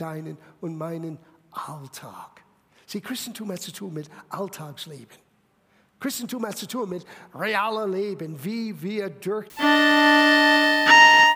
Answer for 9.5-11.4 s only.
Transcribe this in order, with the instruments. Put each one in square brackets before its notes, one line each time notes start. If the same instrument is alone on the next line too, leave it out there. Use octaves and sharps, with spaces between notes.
[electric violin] D4 [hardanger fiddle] D#5 A5
[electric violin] A#5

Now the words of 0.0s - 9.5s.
deinen und meinen Alltag. Sie, Christentum hat zu tun mit Alltagsleben. Christentum hat zu tun mit realer Leben, wie wir durch